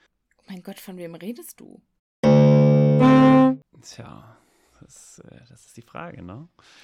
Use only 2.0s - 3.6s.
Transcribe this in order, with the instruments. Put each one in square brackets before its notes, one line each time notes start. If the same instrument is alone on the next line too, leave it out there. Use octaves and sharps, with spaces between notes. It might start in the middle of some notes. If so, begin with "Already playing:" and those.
[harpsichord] D2
[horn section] C4